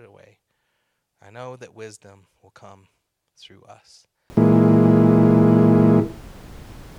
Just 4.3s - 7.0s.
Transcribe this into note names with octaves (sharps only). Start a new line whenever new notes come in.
A#2 E3 G#3